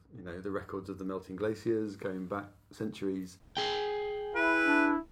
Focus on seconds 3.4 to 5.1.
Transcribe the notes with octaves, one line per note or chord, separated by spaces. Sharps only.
G#4 G5
E4 B4
D4